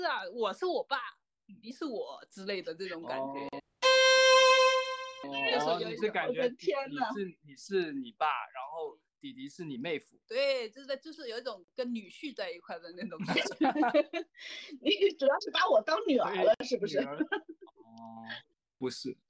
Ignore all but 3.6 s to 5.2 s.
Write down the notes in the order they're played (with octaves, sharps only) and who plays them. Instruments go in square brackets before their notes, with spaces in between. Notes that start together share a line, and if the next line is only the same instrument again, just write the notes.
[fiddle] C5